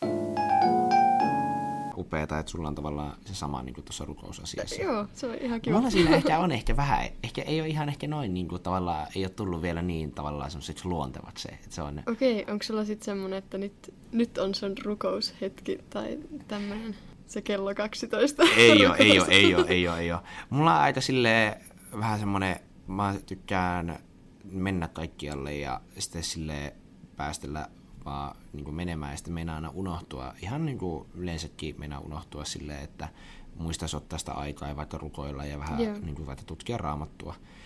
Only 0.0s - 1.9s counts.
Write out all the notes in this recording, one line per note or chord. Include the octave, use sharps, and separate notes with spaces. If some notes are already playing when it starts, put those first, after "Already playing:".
G#2 E3 A3 D4 F4 E5
G#5
G5
A#2 F3 G#3 B3 F#5
G5
F#2 C#3 E3 A3 D4 G#5